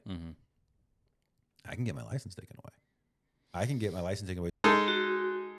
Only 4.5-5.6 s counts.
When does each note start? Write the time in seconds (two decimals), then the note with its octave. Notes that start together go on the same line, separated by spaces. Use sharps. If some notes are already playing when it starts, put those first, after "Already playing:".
4.64 G#3 D#4 A4
4.88 F#4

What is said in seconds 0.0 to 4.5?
Mm-hmm. I can get my license taken away. I can get my license taken away.